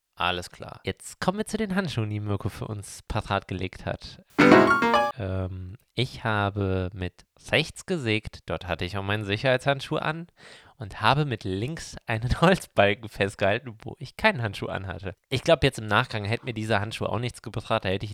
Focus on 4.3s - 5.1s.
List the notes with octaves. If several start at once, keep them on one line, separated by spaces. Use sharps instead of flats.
D3 G3 B3
B2 G#3 C4 D#4 E4 F#4
C#6 F6
A#3
D5 G#5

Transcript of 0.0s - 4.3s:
Alles klar. Jetzt kommen wir zu den Handschuhen, die Mirko für uns parat gelegt hat.